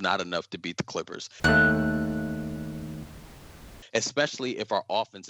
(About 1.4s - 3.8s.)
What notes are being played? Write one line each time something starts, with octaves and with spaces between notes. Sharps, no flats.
D#2 A3 F#6